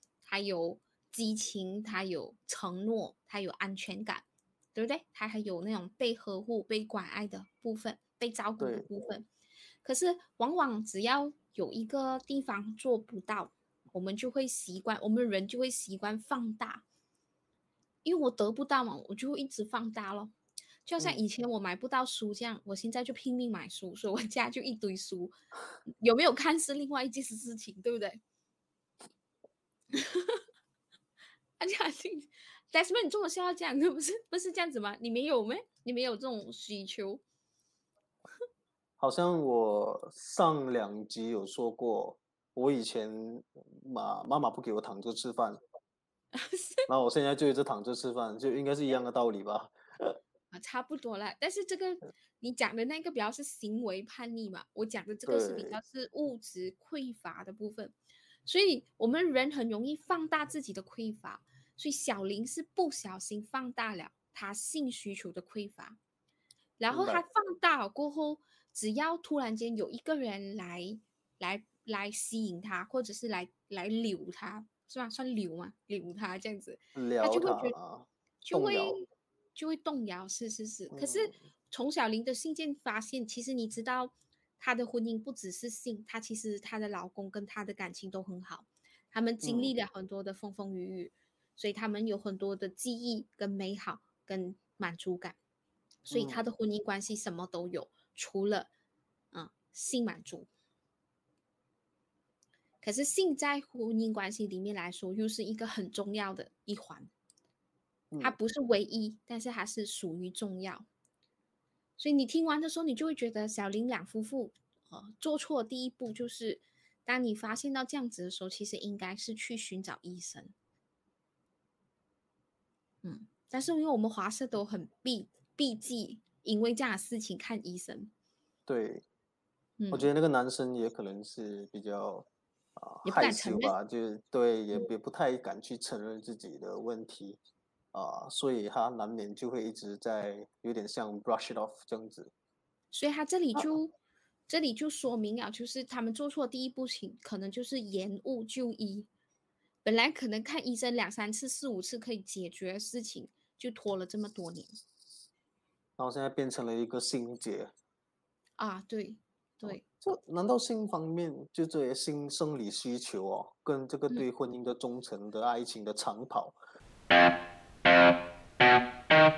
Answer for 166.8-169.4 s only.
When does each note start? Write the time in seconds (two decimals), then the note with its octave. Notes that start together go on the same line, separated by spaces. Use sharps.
167.11 F2
167.86 F2
168.61 B2
169.11 D#3